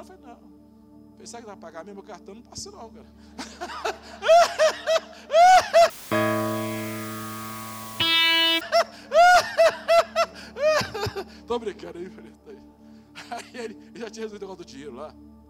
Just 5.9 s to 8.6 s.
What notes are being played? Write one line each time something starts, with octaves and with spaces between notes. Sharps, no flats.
A2 D#5 G#6
E4